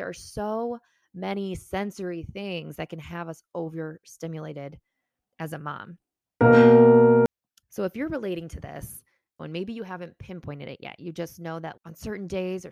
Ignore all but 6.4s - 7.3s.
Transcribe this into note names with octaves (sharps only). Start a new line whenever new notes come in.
B2 A#3 A#4